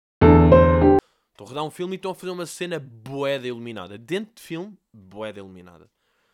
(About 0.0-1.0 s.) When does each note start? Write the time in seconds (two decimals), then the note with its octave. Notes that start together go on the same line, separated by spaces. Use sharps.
0.21 E2 D3 A4
0.52 C5
0.81 D3 G4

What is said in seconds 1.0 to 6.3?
Estão a rodar um filme e estão a fazer uma cena boeda iluminada. Dentro de filme, boeda iluminada.